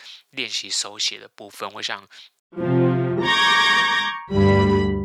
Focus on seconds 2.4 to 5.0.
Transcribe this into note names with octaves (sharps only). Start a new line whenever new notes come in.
C3 F3
A#5 C#6 D6 G6 G#6 A#6
D2 G2 G3 B5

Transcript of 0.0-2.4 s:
练习手写的部分。我想，